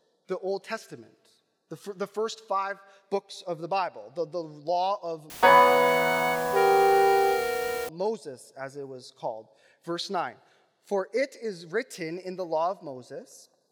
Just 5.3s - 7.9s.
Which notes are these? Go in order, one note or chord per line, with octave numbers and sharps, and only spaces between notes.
E3 B3 B4 C#5 F#5 A#5
G4 A#4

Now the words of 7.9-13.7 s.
Moses, as it was called. Verse 9 For it is written in the law of Moses,